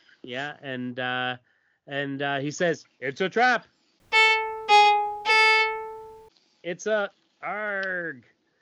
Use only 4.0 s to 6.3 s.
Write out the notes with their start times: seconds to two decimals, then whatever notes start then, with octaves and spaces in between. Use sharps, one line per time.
4.13 A4
4.69 G#4
5.26 A4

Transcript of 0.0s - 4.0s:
Yeah, and uh and uh he says, It's a trap.